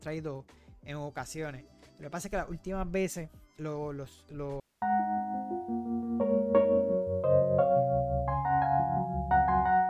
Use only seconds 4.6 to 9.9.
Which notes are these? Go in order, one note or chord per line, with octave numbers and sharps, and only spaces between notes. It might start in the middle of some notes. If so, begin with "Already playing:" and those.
G#3 F#5 A#5
D#4
C4
C4
F4
A#3
A#3
A#3
G#3 A#4 C#5
G#3
D#4 A#4 C#5
C4
F#3
F#2
C#3 C5 D#5
F#3
C4 C#5 F5
C3
C#2
C#2
C#3 G#5 C6
C#4 F#5 A#5
C#3 F5 G#5
F3
F#3
C#2
C4 F#5 A#5
F#3 G#5 C6
F#5 A#5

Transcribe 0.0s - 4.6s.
traído en ocasiones. Lo que pasa es que las últimas veces los,